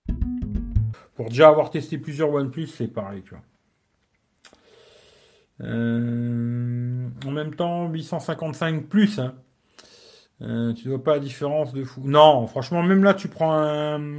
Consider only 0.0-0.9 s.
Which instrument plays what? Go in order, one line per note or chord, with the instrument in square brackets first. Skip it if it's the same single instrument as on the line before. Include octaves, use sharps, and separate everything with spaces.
[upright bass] B1 E4
B3
G#2
F#1 A#3
A2